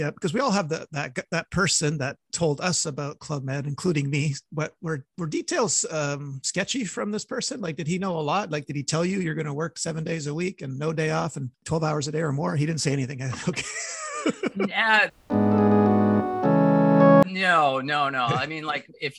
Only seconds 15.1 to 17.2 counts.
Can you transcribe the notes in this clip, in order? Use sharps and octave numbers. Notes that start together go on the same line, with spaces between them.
G#2 G#3 B3 D4
A4
G#4
G#4
F#4
C#3 E3 G#3 C#4 A4
C#5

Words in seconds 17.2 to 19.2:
no no no. I mean like if